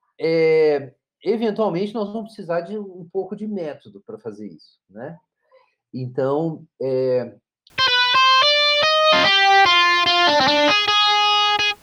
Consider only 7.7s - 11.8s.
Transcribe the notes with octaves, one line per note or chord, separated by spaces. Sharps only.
C5
B4
C5
D5
D#5
F4
G4
F4
F4
D4
C4
D4
G#4
G#4
G#4